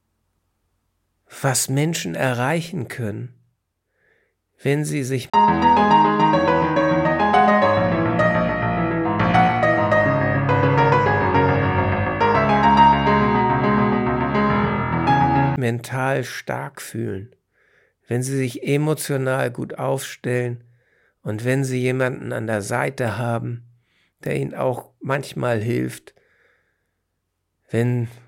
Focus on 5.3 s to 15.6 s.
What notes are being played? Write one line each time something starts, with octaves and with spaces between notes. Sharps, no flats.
G#3 A#5
E2
B3 A#5
G#3 G#5
D#3 A#5
G#3
D#3 A#5
E2 C#5
E2 B4
D#3
D#3 C#5
E2
E2 D#5
G#3 G#5
G#3 F#5
G#3 D#5
G#2 C#5
A#1
E3
A#1
A#1 D#5
A#1
A#1
A#1
E3
E3
G#2
A#1
A#1 F#5
A#1
E3 D#5
G#2
G#1 D#5
C#3
G#1
C#3
G#1 B4
C#3 B4
G#1 A#4
G#1 B4
G#1 G#4
F#2
C#3 A#4
G#1
F#2
G#1
G#1
G#1
G#3 A#4
C#2 E5
G#3 G#5
C#2 A#5
C#2 A#5
C#2
G#3
B2
B2
C#2
G#3
B2
B2
C#2
C#2
G#3
E1
E1
E1
E2
C#3 G#5
E2
C#3